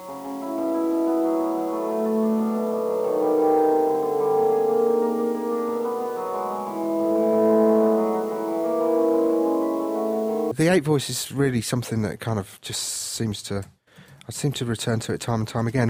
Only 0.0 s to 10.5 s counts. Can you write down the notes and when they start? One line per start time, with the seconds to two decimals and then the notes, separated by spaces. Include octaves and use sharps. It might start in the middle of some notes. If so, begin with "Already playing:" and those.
Already playing: F#3
0.08 C#3
0.24 C#3
0.41 E4
0.58 B2
0.74 E4
0.91 B2
1.07 B3
1.24 F#3
1.40 B2
1.56 F#3
1.72 A3
1.89 A3
2.05 A3
2.23 D4
2.39 B2
2.55 B2
2.71 B2
2.87 F#3
3.04 D#3
3.21 G3
3.37 G3
3.54 D#4
3.70 C4
3.87 D3
4.02 D3
4.19 G3
4.35 A#3
4.52 G#4
4.69 A#3
4.85 D#4
5.02 A#3
5.19 A#3
5.34 A#3
5.51 D4
5.68 B2
5.84 B3
6.00 B3
6.16 F#3
6.33 G#3
6.50 G#3
6.66 E3
6.82 E3
6.99 A2
7.15 E3
7.32 A2
7.49 G#3
7.64 F#3
7.81 B3
7.98 F#3
8.14 F#3
8.31 E3
8.47 E3
8.64 A#3
8.80 E3
8.97 C#4
9.13 G#3
9.30 C#4
9.45 G#3
9.62 B4
9.79 A3
9.95 F#4
10.11 F#4
10.28 D#3